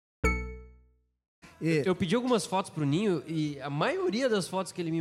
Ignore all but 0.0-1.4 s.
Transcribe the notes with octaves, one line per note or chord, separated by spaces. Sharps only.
B1 A4 C#7